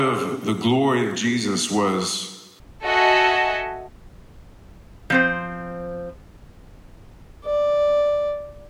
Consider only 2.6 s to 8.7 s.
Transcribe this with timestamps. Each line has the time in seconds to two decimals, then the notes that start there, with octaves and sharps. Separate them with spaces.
2.85 F#4 A4 D#5 E5 G#5
5.10 F3 C4 C5
7.45 D5